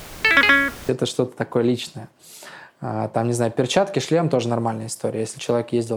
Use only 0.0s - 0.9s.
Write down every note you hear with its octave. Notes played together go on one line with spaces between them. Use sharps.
A4
E4
C#4
G#4
C#4